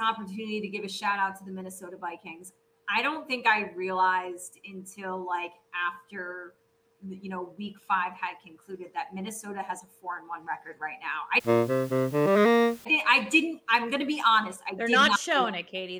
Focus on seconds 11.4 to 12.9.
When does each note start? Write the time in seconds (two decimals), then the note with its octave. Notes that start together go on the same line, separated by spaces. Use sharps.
11.47 A#2
11.68 C3
11.90 C3
12.13 D3
12.26 G3
12.36 G#3
12.45 A#3